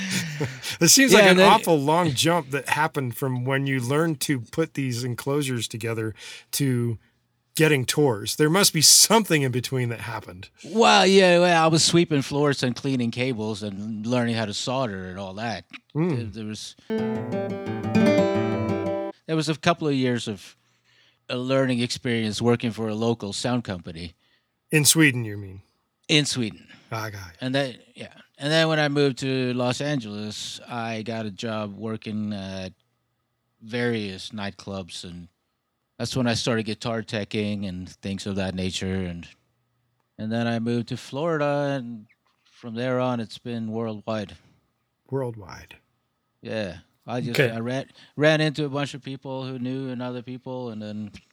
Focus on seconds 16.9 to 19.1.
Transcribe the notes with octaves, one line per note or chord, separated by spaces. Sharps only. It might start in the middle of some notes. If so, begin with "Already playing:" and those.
Already playing: A3
B2
A2
G3
G3
A2
A2
A3
G3
D4
G3 E4
A2
G2
G3
G3